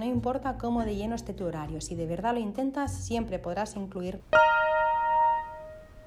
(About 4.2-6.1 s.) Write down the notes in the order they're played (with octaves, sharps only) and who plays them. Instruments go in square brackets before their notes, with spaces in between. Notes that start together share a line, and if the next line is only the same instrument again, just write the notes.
[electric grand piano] D#5 F6 [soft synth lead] A#5